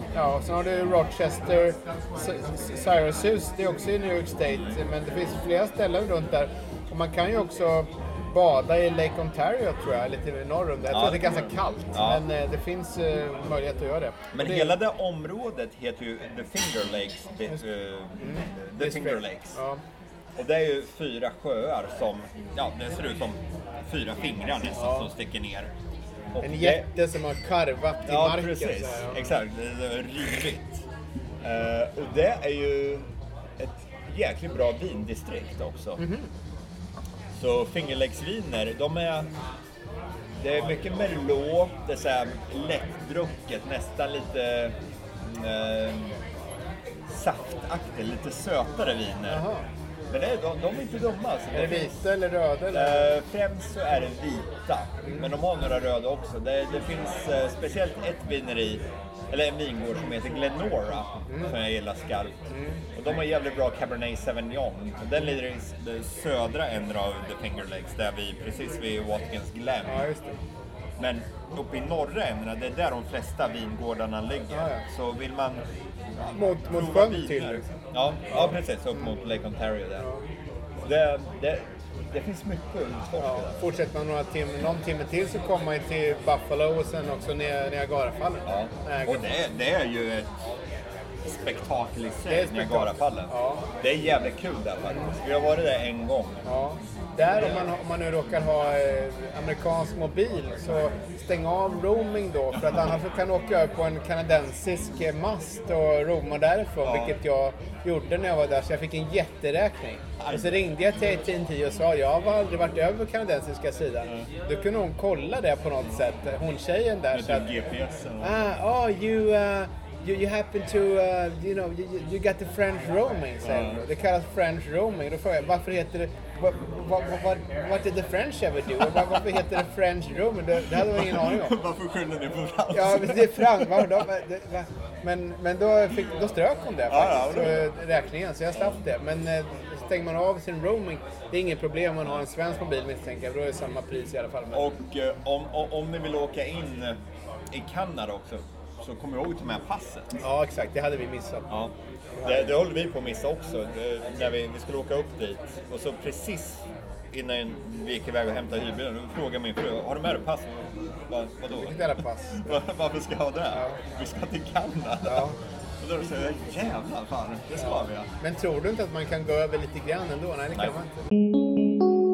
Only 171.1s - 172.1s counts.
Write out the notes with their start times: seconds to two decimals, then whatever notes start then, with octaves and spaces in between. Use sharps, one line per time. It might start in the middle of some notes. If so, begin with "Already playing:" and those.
171.11 G#3
171.34 C#4
171.57 G#3
171.81 F#4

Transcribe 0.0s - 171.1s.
Ja, och sen har du Rochester, S- S- Syracuse, det är också i New York State. Men det finns flera ställen runt där. Och man kan ju också bada i Lake Ontario tror jag, lite norr om det. Jag Ja, tror att det är det ganska kallt, Ja. men eh, det finns eh, möjlighet att göra det. Men det, hela det området heter ju The Finger Lakes. The, eh, The. Finger Lakes. Ja, Och det är ju fyra sjöar som, ja det ser ut som fyra fingrar nästan Ja. som sticker ner. Och en det- jätte som har karvat i Ja, marken. precis. Så här, ja. Exakt. Det är rivigt. Eh, och det är ju ett jäkligt bra vindistrikt också. Mhm. Så fingerläggsviner, de är... Det är mycket merlot, det är så här lättdrucket, nästan lite eh, saftaktigt, lite sötare viner. Jaha. Men det är, de, de är inte dumma. Alltså. Är det vita eller röda? Eller? Eh, främst så är det vita, men de har några röda också. Det, det finns eh, speciellt ett vineri, eller en vingård som heter Glenora, som jag gillar skarpt. Och de har jävligt bra Cabernet Sauvignon. Och den ligger i den södra änden av The Finger Lakes, där vi precis vid Watkins Glen. Ja. Men uppe i norra ändarna, det är där de flesta vingårdarna ligger. Ja, ja. Så vill man Mot, mot sjön till. Ja, ja, precis. Upp mot Lake Ontario där. Det, det, det finns mycket att utforska Ja, fortsätter man några tim någon timme till så kommer man till Buffalo och sen också Niagarafallen. Ja. Nej, Och det, det är ju ett spektakel i sig. Niagarafallen. Ja. Det är jävligt kul där faktiskt. Vi har varit där en gång. Ja. Där om man, om man nu råkar ha eh, amerikansk mobil så stäng av roaming då för att annars så kan du åka upp på en kanadensisk eh, mast och roama därifrån Ja. vilket jag gjorde när jag var där så jag fick en jätteräkning. Och så ringde jag till AT&T och sa jag har aldrig varit över kanadensiska sidan. Då kunde hon kolla det på något sätt, hon tjejen där. Med Så att, typ GPSen. Ah, oh, you, uh, you, you happen to, uh, you know, you, you got the French roaming, säger Ja. hon. Det kallas French roaming. Då frågar jag, varför heter det, vad, vad, vad, what did the French ever do? Var, varför heter det French roaming? Det, det hade jag ingen aning om. Varför skyller ni på fransk? Ja, men det är va? Men, men då, fick, då strök hon det Ja, ja, faktiskt, det så, räkningen, så jag slapp det. Men eh, stänger man av sin roaming, det är inget problem om man har en svensk mobil misstänker jag. Då är det samma pris i alla fall. Men, Och eh, om, om, om ni vill åka in eh, i Kanada också, så kom ihåg att ta med passet. ja, exakt. Det hade vi missat. Ja. Det, det håller vi på att missa också. Det, när vi, vi skulle åka upp dit och så precis innan vi gick iväg och hämtade hyrbilen, då frågade min fru, har du med dig pass? Va, vadå? Vilket jävla pass. Va- Varför ska jag ha det? Ja. Vi ska till Kanada. Ja. Och då säger jag, jävlar fan, det ska vi ja. Men tror du inte att man kan gå över lite grann ändå? Nej, det kan man inte.